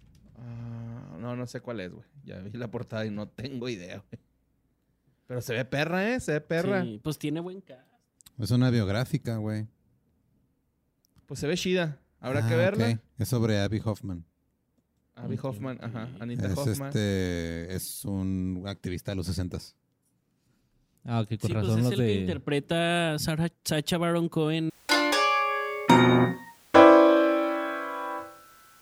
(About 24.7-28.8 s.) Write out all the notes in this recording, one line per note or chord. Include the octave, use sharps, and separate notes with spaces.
D4 F4 A5
G#4 C#5 D5
F2 B2 F3 A#5
C#4 E4 B4 C5 D5 G5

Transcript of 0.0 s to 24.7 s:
Ah, no, no sé cuál es, güey. Ya vi la portada y no tengo idea, güey. Pero se ve perra, ¿eh? Se ve perra. Sí, pues tiene buen cast. Es una biográfica, güey. Pues se ve chida. Habrá que Ah, verla. ok. Es sobre Abby Hoffman. Abby Hoffman, ajá. Anita Es, Hoffman. este, es un activista de los 60 Ah, ok, con Sí, razón pues es los el que interpreta Sarah, Sacha Baron Cohen